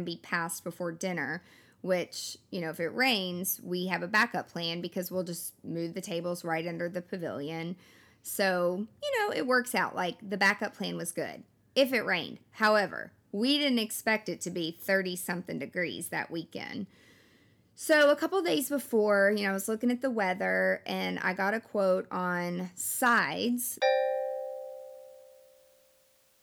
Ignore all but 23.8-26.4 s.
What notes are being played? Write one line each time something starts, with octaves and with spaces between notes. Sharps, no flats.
C5 D5 G5 A#6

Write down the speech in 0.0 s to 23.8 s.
be passed before dinner, which, you know, if it rains, we have a backup plan because we'll just move the tables right under the pavilion. So, you know, it works out like the backup plan was good if it rained. However, we didn't expect it to be 30 something degrees that weekend. So, a couple days before, you know, I was looking at the weather and I got a quote on sides